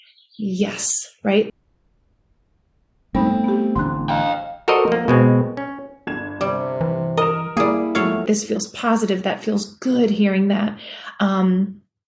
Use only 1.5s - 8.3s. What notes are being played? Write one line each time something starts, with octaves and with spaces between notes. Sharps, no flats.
G3 A3 B3 C4 D#4
B3 G4
A1 D3 D4 C6 F#6
F5 G5
F#4 A4 A#4 C5 D5 D#5
F3 A#3
B2 G#3 C4
C#4
G1 G#6 E7
C3 G3
E3
A#4 D#5 E7
G3 A#3 E4 G#4
F3 F#3 G#3 A3 C#5 F5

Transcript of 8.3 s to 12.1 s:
This feels positive. That feels good hearing that. Um,